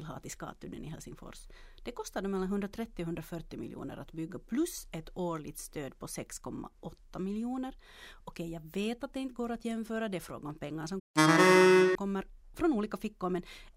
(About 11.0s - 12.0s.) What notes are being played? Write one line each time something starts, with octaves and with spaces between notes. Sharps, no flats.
D#3
E3
F#3